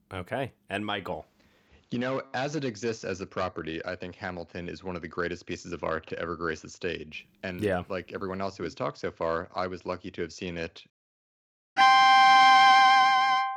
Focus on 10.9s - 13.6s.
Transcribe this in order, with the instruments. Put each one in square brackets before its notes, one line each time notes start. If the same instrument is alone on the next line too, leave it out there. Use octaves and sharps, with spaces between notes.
[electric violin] G5 C6